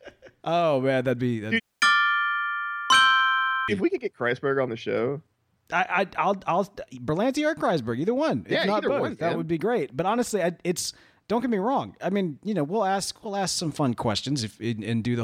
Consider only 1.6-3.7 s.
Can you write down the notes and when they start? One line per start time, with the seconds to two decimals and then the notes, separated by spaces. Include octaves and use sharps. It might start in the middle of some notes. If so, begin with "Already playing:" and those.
1.82 D6 F6 A6 D7 G7
2.90 C6 E6 G6 D7 G7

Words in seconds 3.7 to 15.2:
Be, if we could get Kreisberg on the show. I, I will I'll Berlanti or Kreisberg, either one. Yeah, if not either both, one, that man. would be great. But honestly, I, it's don't get me wrong. I mean, you know, we'll ask we'll ask some fun questions if and do the